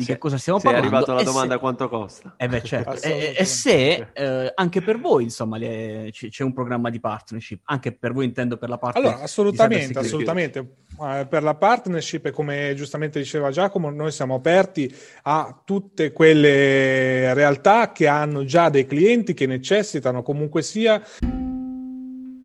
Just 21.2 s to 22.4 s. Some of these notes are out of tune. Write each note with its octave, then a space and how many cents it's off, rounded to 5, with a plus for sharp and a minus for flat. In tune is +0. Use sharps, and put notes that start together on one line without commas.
C4 -25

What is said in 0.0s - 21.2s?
di se, che cosa stiamo parlando. È arrivato la domanda se... quanto costa. Eh beh, certo. e, e, se uh, anche per voi, insomma, le, c'è un programma di partnership, anche per voi intendo per la parte... Allora, assolutamente, assolutamente eh, per la partnership come giustamente diceva Giacomo, noi siamo aperti a tutte quelle realtà che hanno già dei clienti che necessitano comunque sia